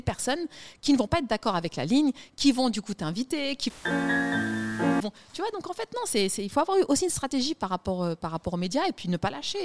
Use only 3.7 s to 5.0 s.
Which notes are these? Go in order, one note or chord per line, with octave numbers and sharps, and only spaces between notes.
F3 A#3 C#4 G6 A6
G#6 A#6
A2 G6 A6
F3 A#3 C#4